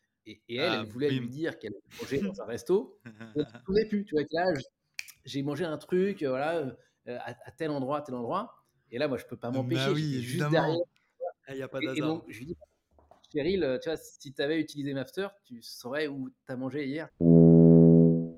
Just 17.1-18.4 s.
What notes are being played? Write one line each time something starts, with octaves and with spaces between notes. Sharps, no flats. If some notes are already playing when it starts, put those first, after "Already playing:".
E2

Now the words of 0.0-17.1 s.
Et, elle, elle ah, voulait lui dire qu'elle avait mangé dans un resto. Elle ne plus, tu vois, là, j'ai mangé un truc, voilà, à, tel endroit, à tel endroit. Et là, moi, je peux pas m'empêcher. Bah oui, juste derrière. Il n'y a pas d'hasard. Et, donc, je lui dis, Cheryl, tu vois, si tu avais utilisé Mapster, tu saurais où tu as mangé hier.